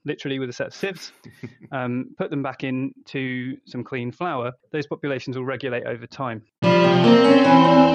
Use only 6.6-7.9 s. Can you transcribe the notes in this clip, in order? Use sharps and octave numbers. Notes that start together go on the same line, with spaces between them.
F3 G3
C3
A#3 C4
C#4
E3
E2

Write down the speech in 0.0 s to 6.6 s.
literally with a set of sieves, um, put them back into some clean flour, those populations will regulate over time.